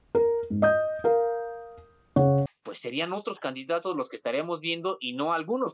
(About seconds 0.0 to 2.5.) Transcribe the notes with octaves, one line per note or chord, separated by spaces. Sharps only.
A#4
G#2
D#5 D#6 G6
A#4 F5
C#3 C#5 F#5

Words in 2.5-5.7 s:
pues serían otros candidatos los que estaríamos viendo y no algunos.